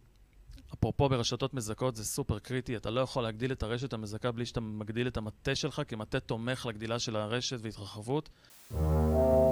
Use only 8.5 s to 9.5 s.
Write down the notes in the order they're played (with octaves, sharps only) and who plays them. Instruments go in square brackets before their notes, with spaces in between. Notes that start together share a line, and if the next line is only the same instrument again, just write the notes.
[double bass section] D#2
[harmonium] C3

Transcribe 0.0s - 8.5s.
אפרופו ברשתות מזכות זה סופר קריטי, אתה לא יכול להגדיל את הרשת המזכה בלי שאתה מגדיל את המטה שלך כמטה תומך לגדילה של הרשת והתרחבות